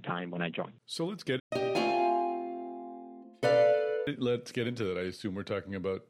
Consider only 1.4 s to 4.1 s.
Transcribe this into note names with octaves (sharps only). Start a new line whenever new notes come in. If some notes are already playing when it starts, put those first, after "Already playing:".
G4 D#5
A3 C4 F4 F5 G#5
A4 B4 D5 F5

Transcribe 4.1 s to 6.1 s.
it. Let's get into that. I assume we're talking about